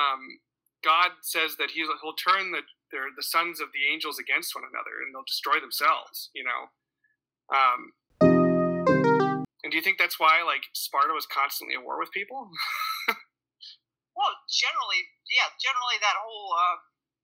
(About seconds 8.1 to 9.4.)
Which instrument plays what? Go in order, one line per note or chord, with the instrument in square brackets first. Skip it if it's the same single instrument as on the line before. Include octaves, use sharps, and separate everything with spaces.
[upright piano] F2 C3 F3 D#4 G4 [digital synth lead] D#5
[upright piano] C3 D#3 G3 [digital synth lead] C5
[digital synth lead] A#4
G4